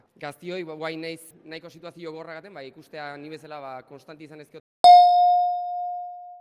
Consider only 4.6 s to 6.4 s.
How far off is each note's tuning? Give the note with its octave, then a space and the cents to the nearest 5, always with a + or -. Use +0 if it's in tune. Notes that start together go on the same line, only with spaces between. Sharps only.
F5 +35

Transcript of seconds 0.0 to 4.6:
gaztioi, ba, guain naiz nahiko situazio gorragaten, ba, ikustea ni bezala, ba, konstanti izan ezkio